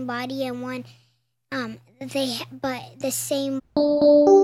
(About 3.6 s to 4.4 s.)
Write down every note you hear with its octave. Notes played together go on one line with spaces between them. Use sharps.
D4
D4
G4